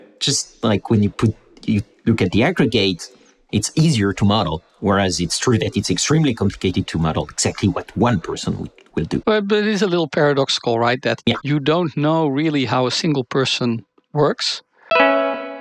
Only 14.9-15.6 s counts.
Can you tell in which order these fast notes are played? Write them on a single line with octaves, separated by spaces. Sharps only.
E5 B4 C#4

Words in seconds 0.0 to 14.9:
just like when you put, you look at the aggregate, it's easier to model. Whereas it's true that it's extremely complicated to model exactly what one person will, will do. But, but it is a little paradoxical, right? That Yeah. you don't know really how a single person works,